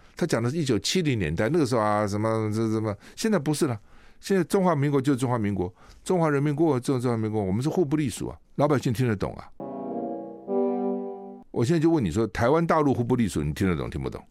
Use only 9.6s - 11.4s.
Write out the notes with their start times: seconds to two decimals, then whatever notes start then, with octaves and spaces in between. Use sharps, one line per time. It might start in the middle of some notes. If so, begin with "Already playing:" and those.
Already playing: E2 C#3 E3 G3
9.86 A#3
10.48 G3 B3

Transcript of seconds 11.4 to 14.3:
我现在就问你说，台湾大陆互不隶属，你听得懂听不懂？